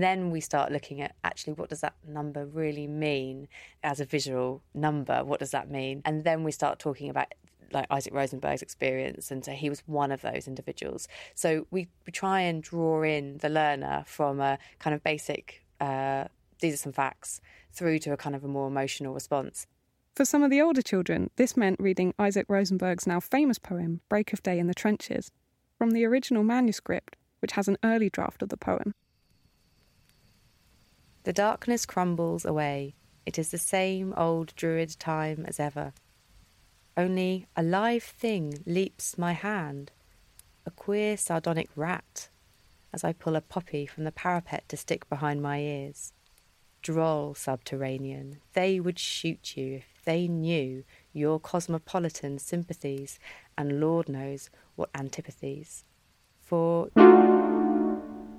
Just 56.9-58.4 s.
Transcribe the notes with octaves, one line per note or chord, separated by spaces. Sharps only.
A3 D4 D#4 F4 F#4